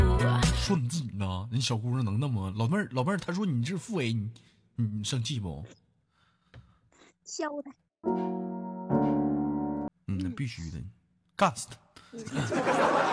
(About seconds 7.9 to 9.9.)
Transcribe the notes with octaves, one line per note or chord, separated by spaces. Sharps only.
F#3 A#3 E4
D2 D3 A#3 C#4